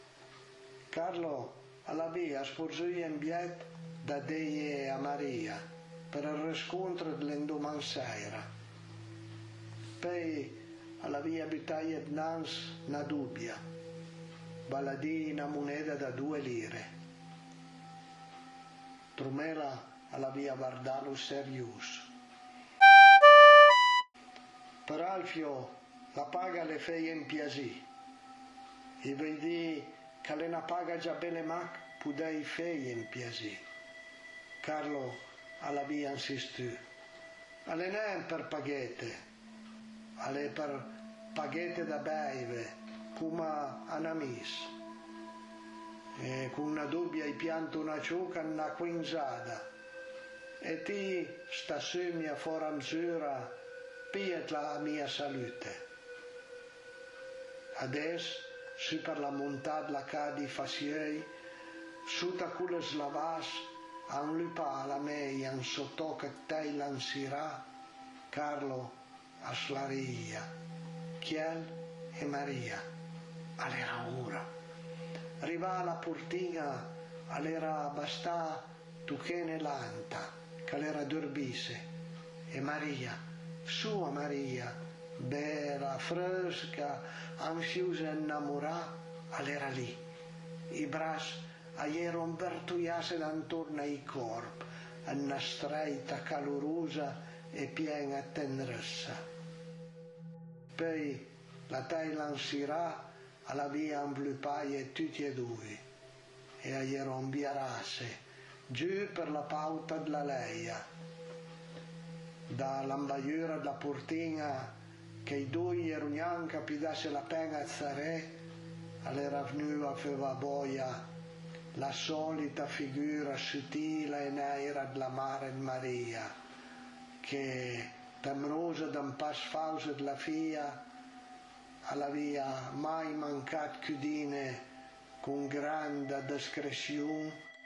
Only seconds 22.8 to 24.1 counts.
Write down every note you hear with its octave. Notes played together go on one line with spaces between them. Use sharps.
G5
D5
B5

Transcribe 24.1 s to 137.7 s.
Per Alfio la paga le feie in piasì, e vedi che le paga già bene mac pudei feie in piasì. Carlo alla via insistù, alle non per paghette, alle per paghette da beve, come anamis. E con una dubbia hai pianto una ciuca una quinzada. E ti sta su mia fora misura, piet la mia salute. Adesso, su per la montata la cadi faciei, su ta culle slavas, a un lupa meia, un sotto che te lansirà, Carlo a slaria. Chiel e Maria all'era ora. Arriva la portina all'era bastà tu che ne lanta, l'era durbise, e Maria, sua Maria, bella, fresca, ansiosa e innamorata, all'era lì. I bracci a ieri un bertuiasse d'intorno ai corpi, una stretta calorosa e piena tenerezza. Poi la Thailand sirà alla via amplipaia tutti e due. E a Ierombiarase giù per la pauta della leia. Dall'ambaiura della portina che i due erano capidasse la pena zare all'era venuta a boia la solita figura sottile e nera della mare Maria che temrosa da un pas falso della fia alla via mai mancat chiudine con grande discrezione